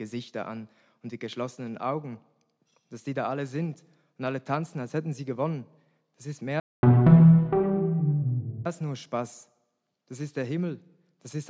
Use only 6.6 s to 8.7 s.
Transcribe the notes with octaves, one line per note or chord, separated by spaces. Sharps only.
B2
E3
G3
E3
D3
B2
A2